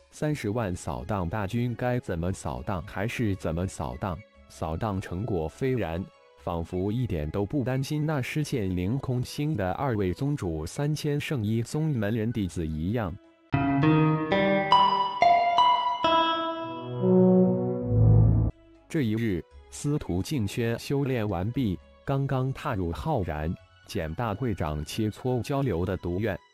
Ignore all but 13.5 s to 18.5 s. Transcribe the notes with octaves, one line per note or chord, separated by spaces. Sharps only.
C#3
D#3
G3
B5
F5
B5
E4
B2
F#3
B2 B3
A1 D#2